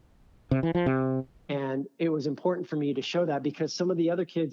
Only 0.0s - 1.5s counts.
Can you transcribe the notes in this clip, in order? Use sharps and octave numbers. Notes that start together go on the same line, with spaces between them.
C3
E3
F3
C3